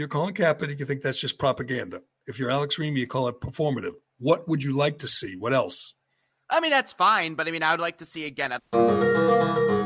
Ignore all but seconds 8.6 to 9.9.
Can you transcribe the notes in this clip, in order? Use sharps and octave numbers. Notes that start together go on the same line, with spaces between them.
A#2
G#2
A#4
E3
A#3
E3
A#4
G#2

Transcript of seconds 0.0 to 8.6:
you're Colin Kaepernick, you think that's just propaganda. If you're Alex Reimer, you call it performative. What would you like to see? What else? I mean, that's fine, but I mean, I would like to see again. I'd